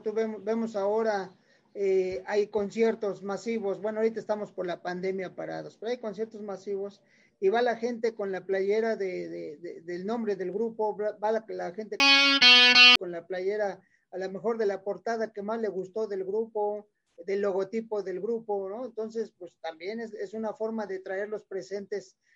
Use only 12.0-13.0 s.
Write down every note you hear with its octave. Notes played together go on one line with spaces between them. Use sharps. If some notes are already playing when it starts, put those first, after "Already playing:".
Already playing: C#4
B3
B3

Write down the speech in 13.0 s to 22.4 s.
con la playera a lo mejor de la portada que más le gustó del grupo, del logotipo del grupo, ¿no? Entonces, pues también es, es una forma de traerlos presentes,